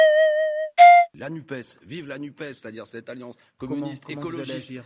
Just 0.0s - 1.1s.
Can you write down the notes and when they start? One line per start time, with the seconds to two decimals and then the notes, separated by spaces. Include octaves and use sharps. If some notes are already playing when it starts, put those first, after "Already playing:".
Already playing: D#5
0.78 F5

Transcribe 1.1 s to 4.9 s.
La Nupes. Vive la Nupes, c'est-à-dire cette alliance communiste écologiste.